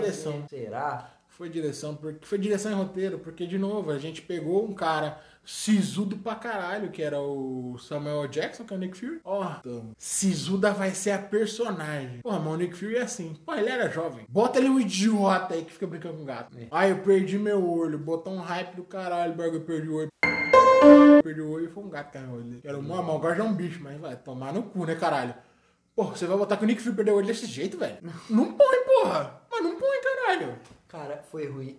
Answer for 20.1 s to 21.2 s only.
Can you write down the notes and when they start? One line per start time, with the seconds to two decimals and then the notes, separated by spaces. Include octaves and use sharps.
20.23 C7
20.53 C5
20.82 D4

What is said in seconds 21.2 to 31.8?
perdi o olho, e foi um gato que caiu no olho dele. Era um mal, agora já é um bicho, mas vai tomar no cu, né, caralho? Porra, você vai botar que o Nick Fury perdeu o olho desse jeito, velho? Não põe, porra! Mas não põe, caralho! Cara, foi ruim.